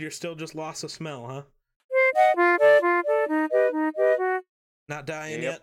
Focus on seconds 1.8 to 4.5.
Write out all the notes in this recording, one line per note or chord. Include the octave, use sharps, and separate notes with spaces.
C5
D#5 F#5
F4
A4 D5
F4
A4 D5
D#4
G4 B4 D#5
D#4
G4 B4 D#5
F#4